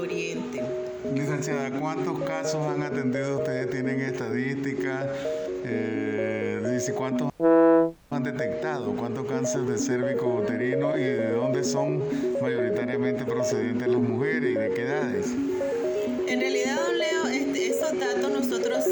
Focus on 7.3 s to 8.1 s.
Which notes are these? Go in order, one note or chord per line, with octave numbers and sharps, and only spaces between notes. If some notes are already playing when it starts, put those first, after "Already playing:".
E3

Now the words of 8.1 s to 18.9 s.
han detectado? ¿Cuántos cánceres de cérvico uterino y de dónde son mayoritariamente procedentes las mujeres y de qué edades? En realidad, don Leo, este, esos datos nosotros